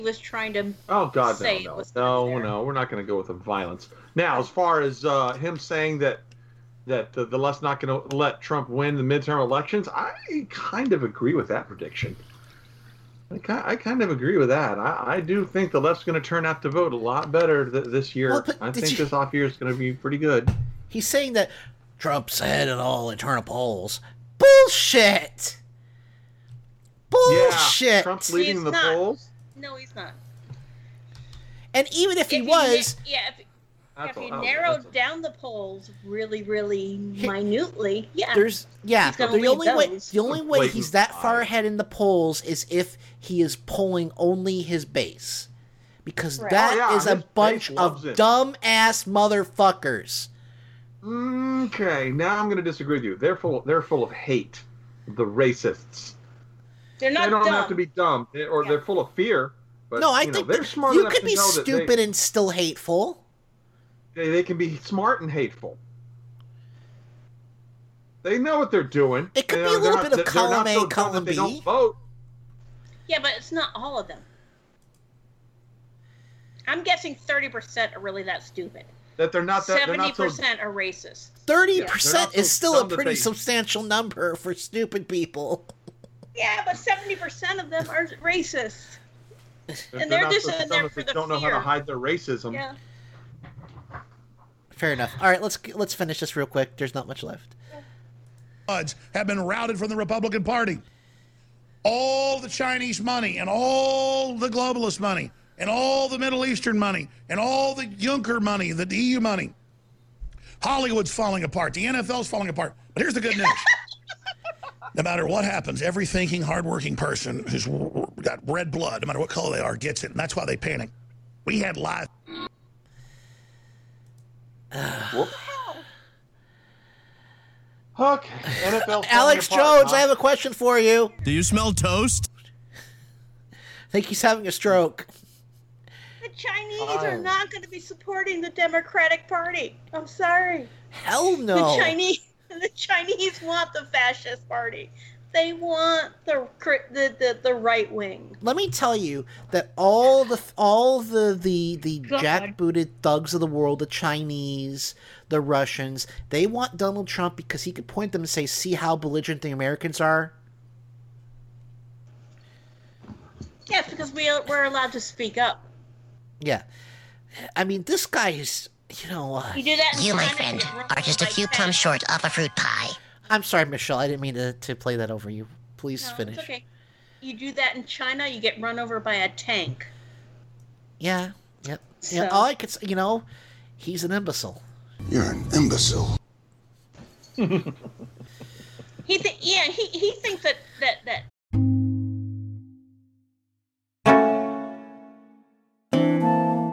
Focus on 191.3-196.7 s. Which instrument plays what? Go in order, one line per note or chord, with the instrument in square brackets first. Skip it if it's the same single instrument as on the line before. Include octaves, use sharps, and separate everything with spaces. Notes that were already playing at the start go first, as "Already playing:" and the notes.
[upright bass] G#2 C4
[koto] A3 A#3 C#4 E4 F#4 A4
[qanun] E3 [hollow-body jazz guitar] C4 [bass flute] D4
[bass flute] A#3 [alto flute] A5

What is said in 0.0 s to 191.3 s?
was trying to. Oh God, say no, no, was no, no. We're not going to go with the violence. Now, as far as uh, him saying that that the, the left's not going to let Trump win the midterm elections, I kind of agree with that prediction. I, kind of agree with that. I, I do think the left's going to turn out to vote a lot better th- this year. Well, I think you- this off year is going to be pretty good. He's saying that Trump's ahead in all internal polls. Bullshit! Bullshit! Yeah, Trump's leading He's the not. polls. No, he's not. And even if he If you was, na- yeah, if, That's if you oh, narrowed that's down the polls really, really minutely, yeah. there's yeah, He's the lead only way the only way Blatant he's that far ahead in the polls is if he is polling only his base. Because Right. that Oh, yeah, is a bunch of loves him. dumb ass motherfuckers. Okay, now I'm going to disagree with you. They're full. They're full of hate. The racists. They're not they don't dumb. have to be dumb, they- or they're full of fear. But no, I you know, think they're smart you enough could to be know that they- stupid and still hateful. They, they can be smart and hateful. They know what they're doing. It could They be a are little not- bit of they're column A, so column B. don't vote. Yeah, but it's not all of them. I'm guessing 30% are really that stupid. That they're not that. They're not so. 70% are racist. Thirty Yeah, they're percent not so is still a pretty they- substantial number for stupid people. Yeah, but 70% of them are racist. They're, And they're just so in there for they the don't know how to hide their racism. Yeah. Fair enough. All right, let's let's finish this real quick. There's not much left. have been routed from the Republican Party. All the Chinese money and all the globalist money and all the Middle Eastern money and all the Juncker money, the EU money. Hollywood's falling apart. The NFL's falling apart. But here's the good news. no matter what happens, every thinking, hardworking person who's got red blood, no matter what color they are, gets it. And that's why they panic. We had live. Okay. NFL. Alex Jones, I have a question for you. Do you smell toast? I think he's having a stroke. The Chinese Oh. are not going to be supporting the Democratic Party. I'm sorry. Hell no. The Chinese, the Chinese want the fascist party. They want the the the, the right wing. Let me tell you that all the all the the the God. jackbooted thugs of the world, the Chinese, the Russians, they want Donald Trump because he could point them and say, "See how belligerent the Americans are." Yes, because we are, we're allowed to speak up. Yeah, I mean, this guy is, you know. Uh, You do that. You, my friend, are just a few plums short of a fruit pie. I'm sorry, Michelle. I didn't mean to, to play that over you. Please No, finish. It's okay. You do that in China, you get run over by a tank. Yeah. Yep. You know, all I could say, you know, he's an imbecile. You're an imbecile. He th- yeah, he, he thinks that, that, that,